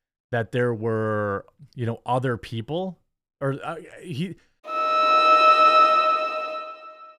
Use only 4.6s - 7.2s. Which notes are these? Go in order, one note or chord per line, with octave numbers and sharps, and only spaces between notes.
D#5 E6